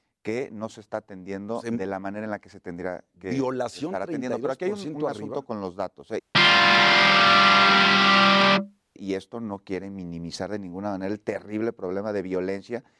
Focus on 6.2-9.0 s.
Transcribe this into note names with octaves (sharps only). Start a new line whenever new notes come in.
G3 F4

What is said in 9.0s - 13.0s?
y esto no quiere minimizar de ninguna manera el terrible problema de violencia